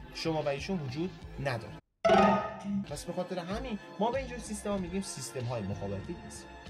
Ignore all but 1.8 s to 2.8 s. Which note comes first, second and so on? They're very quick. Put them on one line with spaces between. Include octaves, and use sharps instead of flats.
E5 F#4 G5 D#5 A5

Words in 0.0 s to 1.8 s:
شما و ایشون وجود نداره.